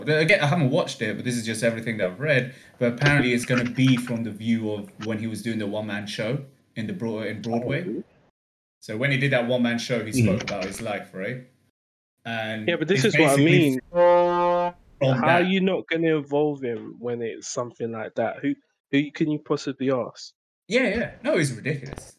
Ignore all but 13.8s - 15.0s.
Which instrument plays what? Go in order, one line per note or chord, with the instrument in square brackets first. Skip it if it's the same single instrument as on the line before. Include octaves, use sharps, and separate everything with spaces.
[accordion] F3